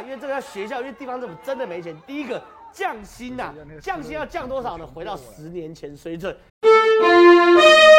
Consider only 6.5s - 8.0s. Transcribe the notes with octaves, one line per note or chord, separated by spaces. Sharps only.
A4
F4
D#5